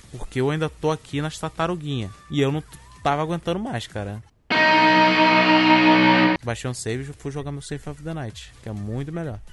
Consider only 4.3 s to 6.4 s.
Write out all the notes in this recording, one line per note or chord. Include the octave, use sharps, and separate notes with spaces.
B1 D#4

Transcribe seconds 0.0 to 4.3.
Porque eu ainda tô aqui nas tartaruguinhas. E eu não tava aguentando mais, cara.